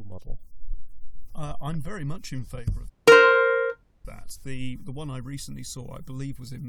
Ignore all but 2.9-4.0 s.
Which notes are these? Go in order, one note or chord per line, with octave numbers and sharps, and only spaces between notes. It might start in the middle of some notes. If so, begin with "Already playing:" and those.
A#4 C5